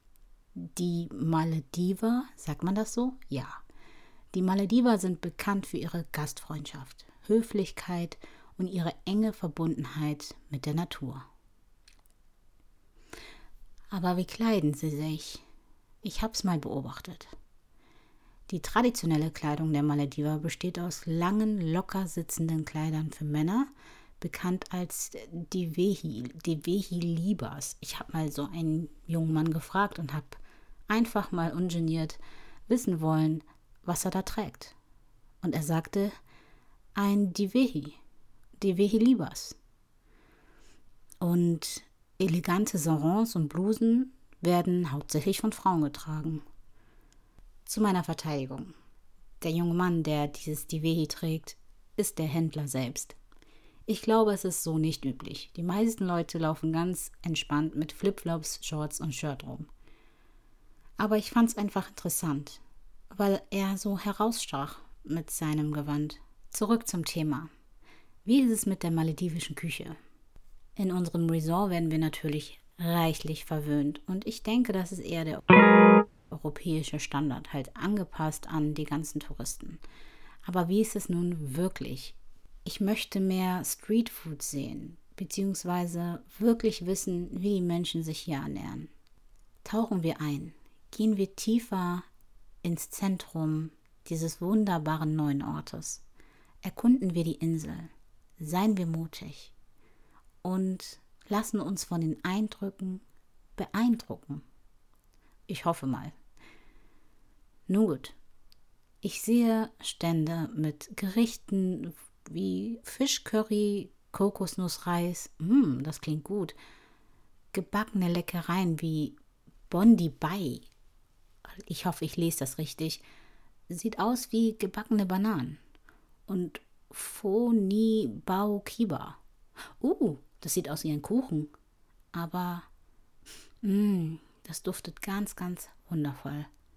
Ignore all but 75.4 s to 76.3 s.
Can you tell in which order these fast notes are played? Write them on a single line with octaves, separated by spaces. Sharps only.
F#3 B4 G#3 A#4 G#4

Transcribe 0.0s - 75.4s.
Die Malediver, sagt man das so? Ja. Die Malediver sind bekannt für ihre Gastfreundschaft, Höflichkeit und ihre enge Verbundenheit mit der Natur. Aber wie kleiden sie sich? Ich hab's mal beobachtet. Die traditionelle Kleidung der Malediver besteht aus langen, locker sitzenden Kleidern für Männer, bekannt als die Vehi, Libas. Ich habe mal so einen jungen Mann gefragt und habe einfach mal ungeniert wissen wollen, was er da trägt. Und er sagte, ein Divehi, Divehi Libas. Und Elegante Sarons und Blusen werden hauptsächlich von Frauen getragen. Zu meiner Verteidigung. Der junge Mann, der dieses Divehi trägt, ist der Händler selbst. Ich glaube, es ist so nicht üblich. Die meisten Leute laufen ganz entspannt mit Flipflops, Shorts und Shirt rum. Aber ich fand es einfach interessant, weil er so herausstach mit seinem Gewand. Zurück zum Thema. Wie ist es mit der maledivischen Küche? In unserem Resort werden wir natürlich reichlich verwöhnt und ich denke, das ist eher der